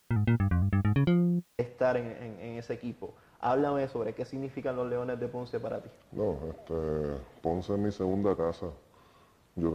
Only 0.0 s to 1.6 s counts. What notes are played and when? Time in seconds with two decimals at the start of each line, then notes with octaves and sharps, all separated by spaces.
0.11 A#2
0.16 G#2
0.27 A#2
0.40 G2
0.51 F2
0.62 G2
0.73 G2
0.85 G#2
0.96 C#3
1.07 F3